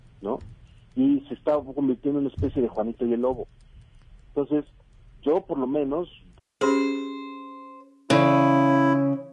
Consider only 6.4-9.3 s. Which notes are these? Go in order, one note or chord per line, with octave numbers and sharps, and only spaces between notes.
C#4 G4 G#4 C5
C#3 E3 E4 A4 D5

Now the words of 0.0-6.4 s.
¿no? Y se está convirtiendo en una especie de Juanito y el Lobo. Entonces, yo por lo menos,